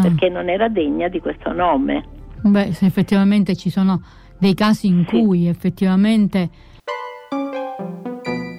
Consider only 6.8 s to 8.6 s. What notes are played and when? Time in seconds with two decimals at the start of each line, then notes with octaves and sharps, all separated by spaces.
6.88 B4 D5 A5 B5 C6 F#6
7.32 C#4 D6
7.53 C5 G5 G#5
7.79 F3 G3
8.05 B3
8.25 D2 B2 F3 B3 B6 D7